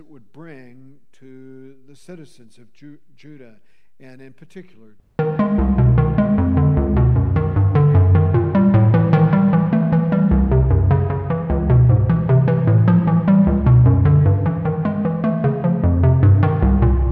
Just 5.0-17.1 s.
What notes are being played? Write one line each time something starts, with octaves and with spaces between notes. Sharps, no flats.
D#3
G#3
C2
B2
D#3
G#3
F2
D3
C#2
B2
F#2
D#3
G2
D3
F#2
D#3
A#2
G3
A2
E3
D#3
G3
E3
A3
E3
G3
C2
C3
F#2
C#3
C#3
E3
C#2
B2
G#2
E3
C3
E3
A2
F3
E3
G3
C#2
B2
F#2
D3
G2
E3
D#3
G#3
E3
A3
C#3
F3
F2
C3
G2
D#3
C2
A#2